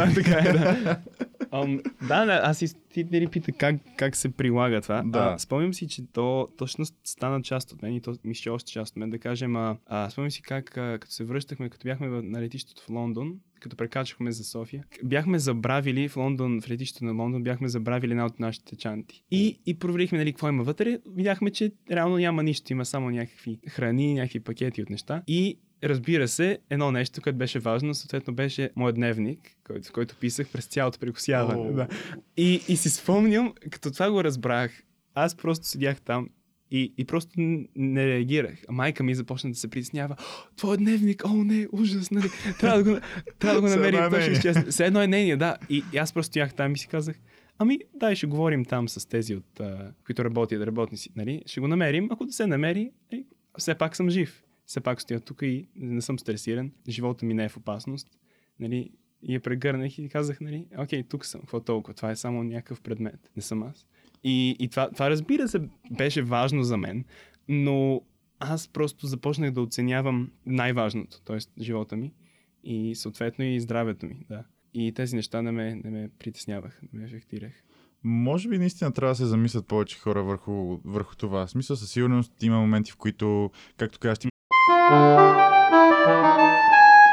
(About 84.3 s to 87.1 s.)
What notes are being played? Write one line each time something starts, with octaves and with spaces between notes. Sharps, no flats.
C6
F4
D3
G4
G5
G5
E4
D5
E3
D#4
A5
G#5